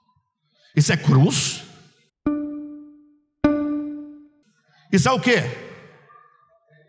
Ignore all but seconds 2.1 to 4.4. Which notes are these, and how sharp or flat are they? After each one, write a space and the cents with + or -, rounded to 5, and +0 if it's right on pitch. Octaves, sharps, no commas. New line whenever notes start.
D4 +10
D4 +5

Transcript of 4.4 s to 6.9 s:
Isso é o quê?